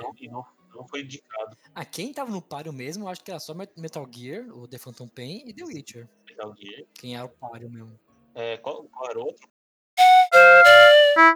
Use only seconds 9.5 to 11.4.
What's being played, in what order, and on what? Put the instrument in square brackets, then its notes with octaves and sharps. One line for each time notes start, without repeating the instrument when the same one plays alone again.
[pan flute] F#5
[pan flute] C5 [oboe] F5
[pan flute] D5
[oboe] E4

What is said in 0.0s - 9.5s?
Não, e não, não foi indicado Ah, quem tava no páreo mesmo, acho que era só Met- Metal Gear, o The Phantom Pain e The Witcher. Metal Gear. Quem era o páreo mesmo. É, qual, qual era o outro?